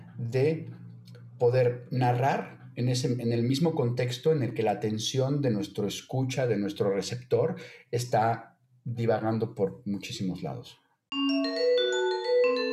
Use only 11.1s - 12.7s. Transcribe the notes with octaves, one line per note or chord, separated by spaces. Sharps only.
C#4
E5
A#4
B4
F#4
A5
A#4
B4
C4
A4